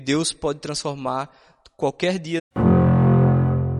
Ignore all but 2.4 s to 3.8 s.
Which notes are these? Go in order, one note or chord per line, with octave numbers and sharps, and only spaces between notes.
F1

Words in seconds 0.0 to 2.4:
Deus pode transformar qualquer dia